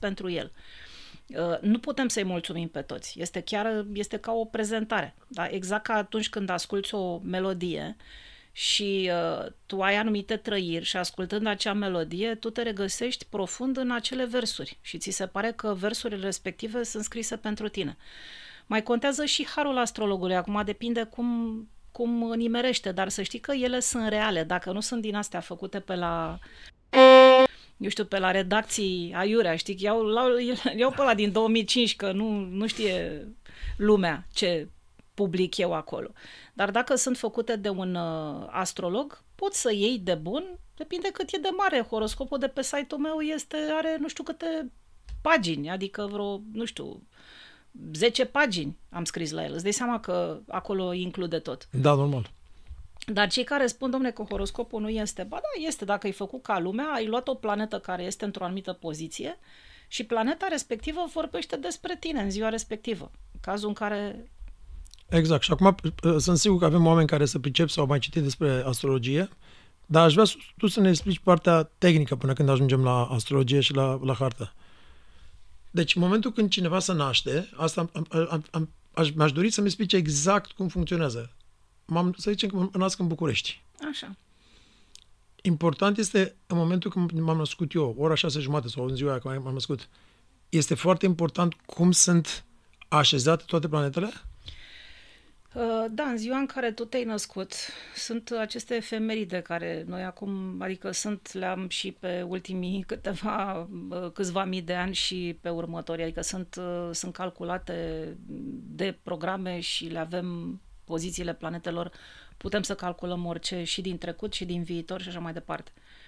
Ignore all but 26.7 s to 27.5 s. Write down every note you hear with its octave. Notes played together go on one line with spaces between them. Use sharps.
C4